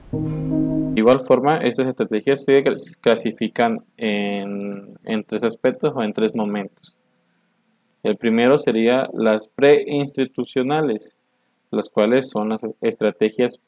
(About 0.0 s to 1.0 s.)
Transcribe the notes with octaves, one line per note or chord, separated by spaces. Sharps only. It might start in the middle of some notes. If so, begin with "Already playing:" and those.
D#3
C4
D#4
D#4